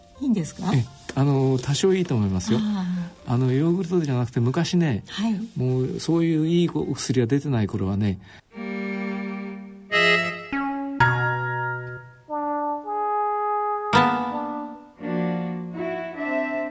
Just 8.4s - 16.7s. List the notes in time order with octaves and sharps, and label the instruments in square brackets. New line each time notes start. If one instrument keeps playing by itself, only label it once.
[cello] G3 A#3
[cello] F3 E5 [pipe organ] G#4 D#5
[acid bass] C#4
[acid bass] B2 [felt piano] A#5 F6 G#6
[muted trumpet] D4
G#4
[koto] A#3 B3 A5
[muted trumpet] D4
[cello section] F3 A#3 D4 F#4
E4 F#4
C4 D4 E5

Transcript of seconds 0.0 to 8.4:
いいんですか？あの多少いいと思いますよ。あのヨーグルトじゃなくて昔ね、はい、もうそういういいお薬が出てない頃はね